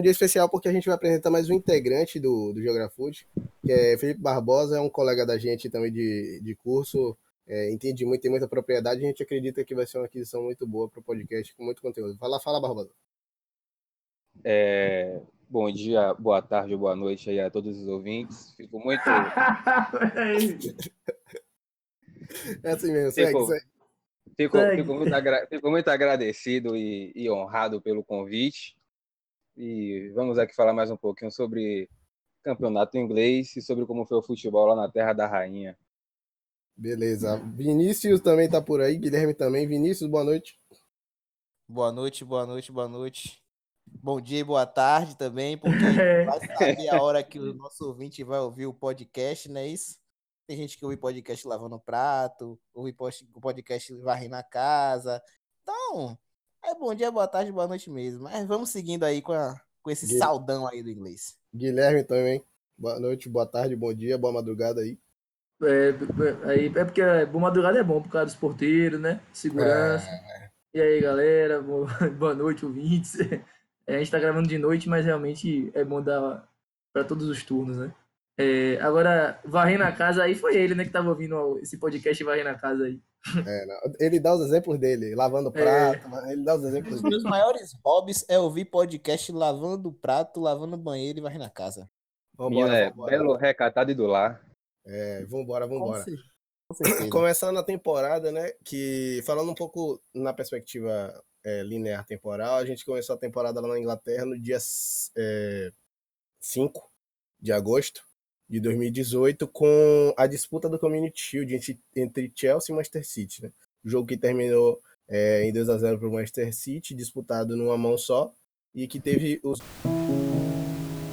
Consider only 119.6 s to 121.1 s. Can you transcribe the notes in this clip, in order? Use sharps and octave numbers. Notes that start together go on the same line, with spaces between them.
E3 E4
C#3 C#4
D#3 D#4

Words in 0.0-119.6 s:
dia especial porque a gente vai apresentar mais um integrante do, do Geografute, que é Felipe Barbosa, é um colega da gente também de, de curso, é, entende muito, tem muita propriedade, a gente acredita que vai ser uma aquisição muito boa para o podcast, com muito conteúdo. Fala, fala, Barbosa. É, bom dia, boa tarde, boa noite aí a todos os ouvintes. Fico muito. é assim mesmo, segue, fico, segue. Fico, fico, muito, agra... fico muito agradecido e, e honrado pelo convite. E vamos aqui falar mais um pouquinho sobre campeonato inglês e sobre como foi o futebol lá na Terra da Rainha. Beleza. Vinícius também tá por aí, Guilherme também. Vinícius, boa noite. Boa noite, boa noite, boa noite. Bom dia e boa tarde também, porque vai saber a hora que o nosso ouvinte vai ouvir o podcast, não é isso? Tem gente que ouve podcast lavando prato, ouve o podcast varrendo a casa. Então, é bom dia, boa tarde, boa noite mesmo. Mas vamos seguindo aí com, a, com esse Guilherme. saudão aí do inglês. Guilherme também. Boa noite, boa tarde, bom dia, boa madrugada aí. É, é, aí, é porque é, boa madrugada é bom por causa dos porteiros, né? Segurança. É. E aí, galera, boa noite, ouvintes. É, a gente tá gravando de noite, mas realmente é bom dar para todos os turnos, né? É, agora, varrer na casa aí foi ele, né, que tava ouvindo esse podcast varrer na casa aí. É, ele dá os exemplos dele, lavando prato, ele dá os exemplos Os meus maiores hobbies é ouvir podcast lavando prato, lavando banheiro e varrer na casa. Vambora, é, vambora. belo recatado e do lar. É, vambora, vambora. Começando a temporada, né? Que falando um pouco na perspectiva é, linear temporal, a gente começou a temporada lá na Inglaterra no dia é, 5 de agosto de 2018 com a disputa do Community Shield entre, entre Chelsea e Manchester City, né? O jogo que terminou é, em 2 a 0 para o Manchester City, disputado numa mão só, e que teve os